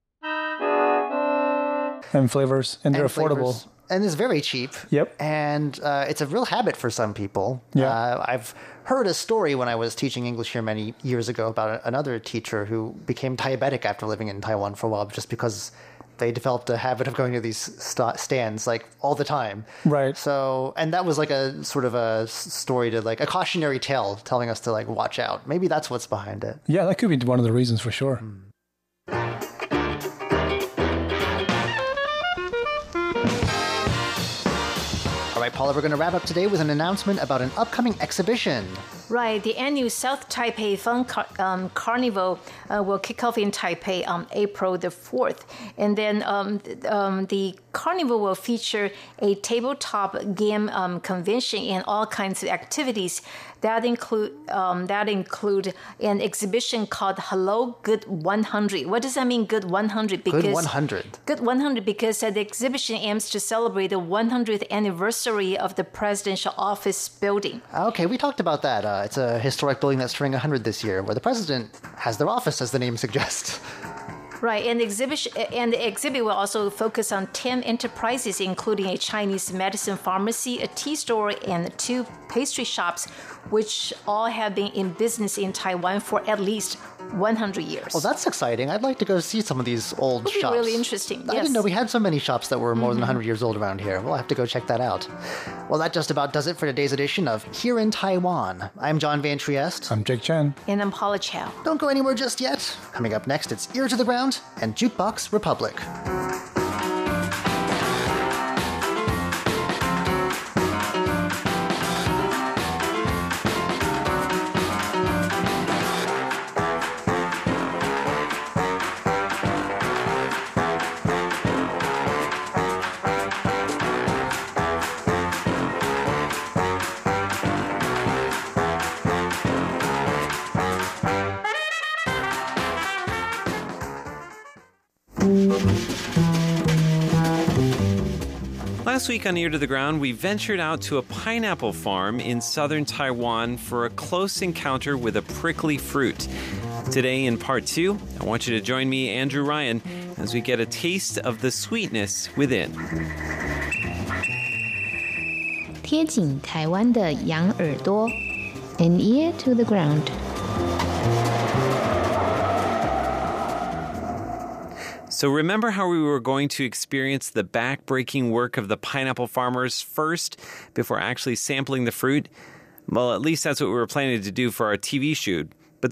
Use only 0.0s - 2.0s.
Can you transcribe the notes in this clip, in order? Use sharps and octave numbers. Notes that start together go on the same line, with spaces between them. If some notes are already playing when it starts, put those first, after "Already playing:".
D#4 A#5 B5 E6 G6
B3 D4 F#4 G#4 E5 G#5
C4 D4 E5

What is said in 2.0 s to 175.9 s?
And flavors, and they're and affordable. flavors. And it's very cheap. Yep. And uh, it's a real habit for some people. Yeah. Uh, I've heard a story when I was teaching English here many years ago about a- another teacher who became diabetic after living in Taiwan for a while just because they developed a habit of going to these sta stands like all the time. Right. So, and that was like a sort of a story to like a cautionary tale telling us to like watch out. Maybe that's what's behind it. Yeah, that could be one of the reasons for sure. All right, Paula, we're going to wrap up today with an announcement about an upcoming exhibition. Right, the annual South Taipei Fun Car- um, Carnival uh, will kick off in Taipei on April the 4th. And then um, um, the carnival will feature a tabletop game um, convention and all kinds of activities that include um, that include an exhibition called Hello Good 100. What does that mean, Good 100? Because Good 100. Good 100 because uh, the exhibition aims to celebrate the 100th anniversary of the presidential office building. Okay, we talked about that. Uh, Uh, it's a historic building that's turning 100 this year, where the president has their office, as the name suggests. Right, and the exhibition and the exhibit will also focus on ten enterprises, including a Chinese medicine pharmacy, a tea store, and two pastry shops, which all have been in business in Taiwan for at least 100 years. Well, that's exciting. I'd like to go see some of these old Would be shops. really interesting, I yes. Mm-hmm. didn't know we had so many shops that were more than 100 years old around here. We'll have to go check that out. Well, that just about does it for today's edition of Here in Taiwan. I'm John Van Trieste. I'm Jake Chen. and I'm Paula Chow. Don't go anywhere just yet. Coming up next, it's Ear to the Ground and Jukebox Republic. Last week on Ear to the Ground, we ventured out to a pineapple farm in southern Taiwan for a close encounter with a prickly fruit. Today, in part two, I want you to join me, Andrew Ryan, as we get a taste of the sweetness within. 贴紧台湾的羊耳朵，an ear to the ground。So, remember how we were going to experience the back-breaking work of the pineapple farmers first before actually sampling the fruit? Well, at least that's what we were planning to do for our TV shoot, but